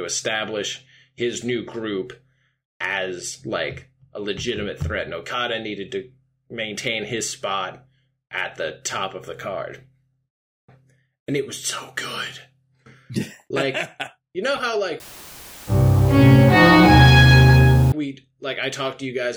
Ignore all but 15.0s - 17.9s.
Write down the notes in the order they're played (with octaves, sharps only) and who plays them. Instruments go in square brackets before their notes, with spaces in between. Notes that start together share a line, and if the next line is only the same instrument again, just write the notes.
[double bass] C2 G2
[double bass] A2 C3 [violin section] C#4
[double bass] F3 D#4 [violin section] F#4
[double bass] D#2 C3 [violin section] G#5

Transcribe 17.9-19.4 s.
we like I talked to you guys